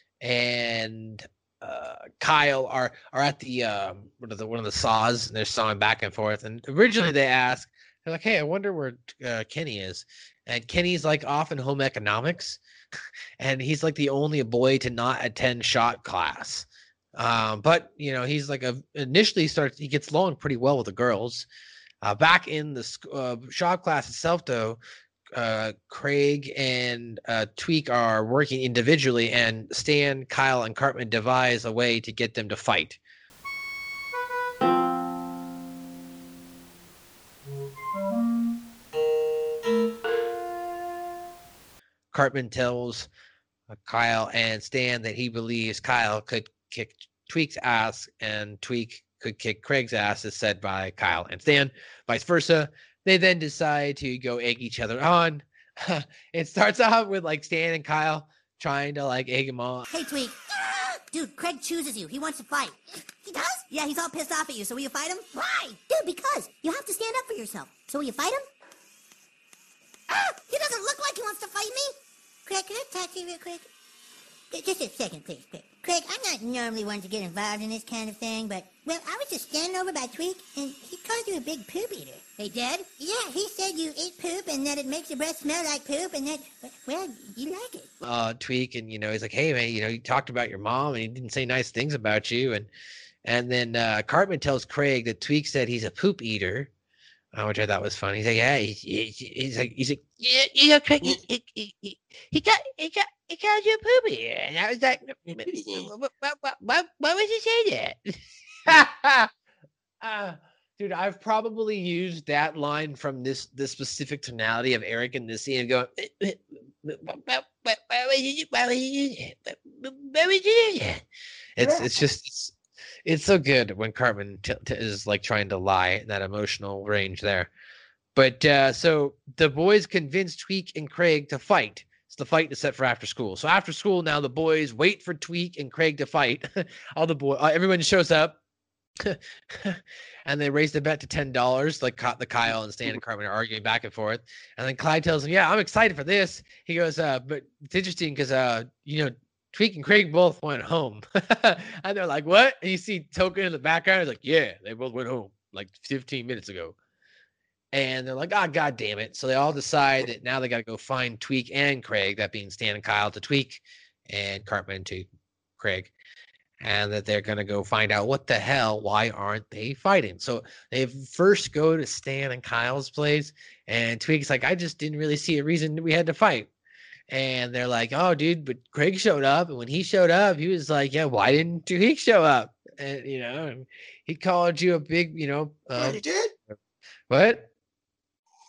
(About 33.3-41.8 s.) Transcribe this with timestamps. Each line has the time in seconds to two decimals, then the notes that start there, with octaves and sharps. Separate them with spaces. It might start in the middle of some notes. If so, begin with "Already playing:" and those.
33.45 C#6
34.13 B4
34.30 B4
34.61 F3 C4
37.44 C#3
37.75 C6
37.92 G3
38.11 A#3
38.93 D#3
39.63 A3 E4 A#4
40.04 F4 A4 A#4